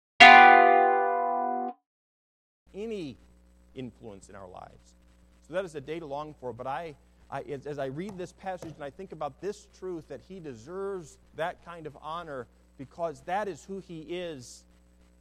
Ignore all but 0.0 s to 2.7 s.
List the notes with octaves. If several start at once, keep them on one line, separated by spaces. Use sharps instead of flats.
B3 F4 G4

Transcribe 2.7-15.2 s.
any influence in our lives. So that is a day to long for. But I, I, as I read this passage and I think about this truth that he deserves that kind of honor because that is who he is,